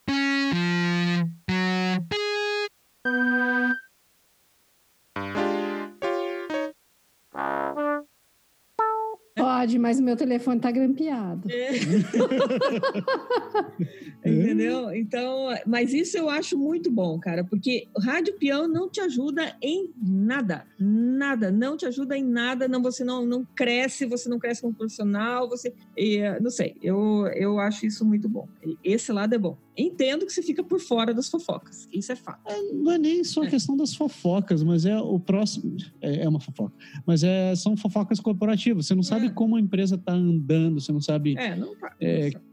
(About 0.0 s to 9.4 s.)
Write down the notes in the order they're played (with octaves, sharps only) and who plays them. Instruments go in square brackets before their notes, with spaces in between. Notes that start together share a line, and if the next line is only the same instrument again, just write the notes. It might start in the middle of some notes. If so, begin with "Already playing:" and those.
[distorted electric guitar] C#4
F3
F#3
G#4
[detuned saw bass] B3 [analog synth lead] G6
[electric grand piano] G2
G#3 D4 F4 G4
F4 G4 C#5
D#4 C#5
[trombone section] C#2
D4
[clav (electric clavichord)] A4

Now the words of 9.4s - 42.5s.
Pode, mas o meu telefone tá grampeado. É. Entendeu? Então, mas isso eu acho muito bom, cara, porque o rádio peão não te ajuda em nada. Nada, não te ajuda em nada, não você não, não cresce, você não cresce como profissional, você e, eh, não sei, eu, eu acho isso muito bom. Esse lado é bom. Entendo que você fica por fora das fofocas. Isso é fato. Não é nem só a questão das fofocas, mas é o próximo. É, é uma fofoca. Mas é, são fofocas corporativas. Você não sabe É. como a empresa está andando, você não sabe É, não tá. É,